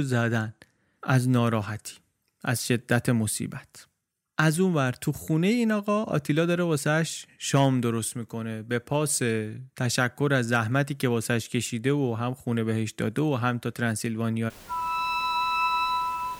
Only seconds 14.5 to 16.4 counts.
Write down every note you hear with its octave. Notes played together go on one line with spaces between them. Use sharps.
B5 E6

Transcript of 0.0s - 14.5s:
زدن. از ناراحتی. از شدت مصیبت. از اون ور تو خونه این آقا آتیلا داره واسهش شام درست می‌کنه به پاس تشکر از زحمتی که واسهش کشیده و هم خونه بهش داده و هم تا ترانسیلوانیا